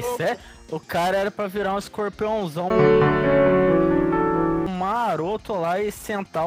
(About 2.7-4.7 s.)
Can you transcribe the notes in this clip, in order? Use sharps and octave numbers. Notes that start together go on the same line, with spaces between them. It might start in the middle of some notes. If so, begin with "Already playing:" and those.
Already playing: F#3 A3
D3
D3
C#4
F#3
E3
D4
A4
E3